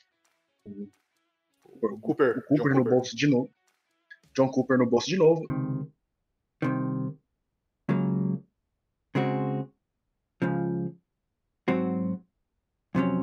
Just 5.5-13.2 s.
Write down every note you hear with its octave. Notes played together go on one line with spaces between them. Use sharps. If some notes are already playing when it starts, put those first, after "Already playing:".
Already playing: C#2 C3 D#3
C2 C3 D#3
C#2 C#3 F#3 A#3
C#3 G#3 C4 F#4
C#2 C#3 F3
G#2 F#3 C4 F#4
F2 C3 F#3 C#4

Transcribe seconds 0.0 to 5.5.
o, o Cooper, o Cooper no Cooper. bolso de novo. John Cooper no bolso de novo.